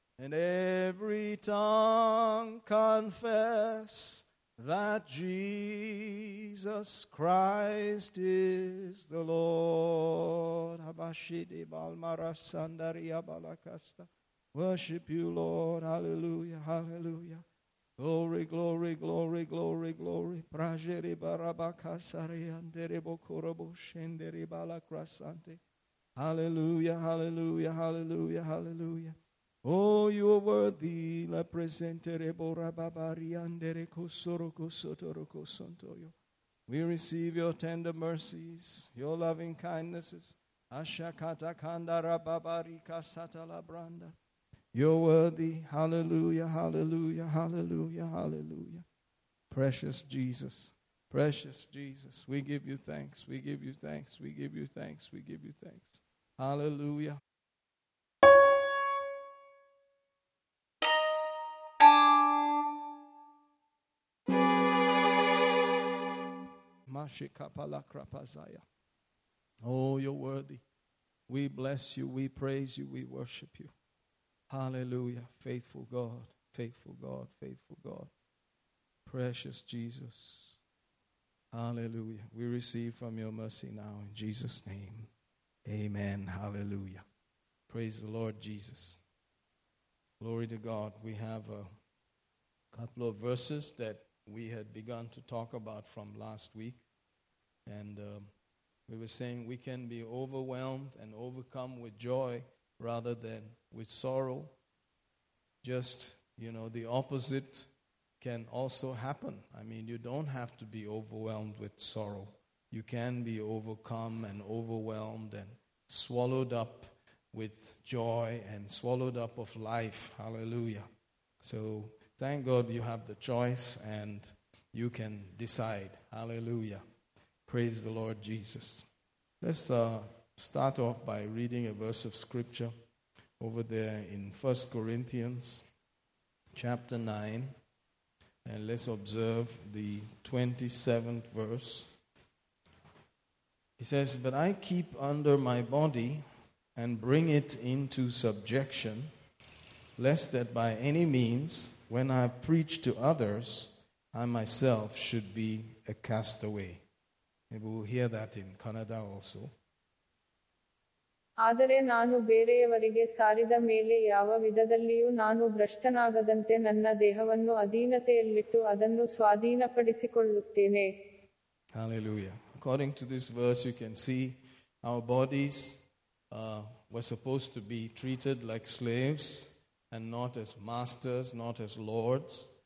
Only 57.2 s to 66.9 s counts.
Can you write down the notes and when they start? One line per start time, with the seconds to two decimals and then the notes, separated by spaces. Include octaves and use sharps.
58.23 C#5
60.82 D#5 A#5
61.80 D4 G#5
64.28 F#3 C4 G#4 B4 D5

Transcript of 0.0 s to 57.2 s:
and every tongue confess that Jesus Christ is the Lord. Worship you, Lord. Hallelujah. Hallelujah. Glory, glory, glory, glory, glory. Hallelujah, hallelujah, hallelujah, hallelujah. Oh, you are worthy. La presentere borababari andere kosoro kosotoro kosontoyo. We receive your tender mercies, your loving kindnesses. Ashakata kandara babari kasata la branda. You're worthy. Hallelujah, hallelujah, hallelujah, hallelujah. Precious Jesus, precious Jesus, we give you thanks, we give you thanks, we give you thanks, we give you thanks. Hallelujah.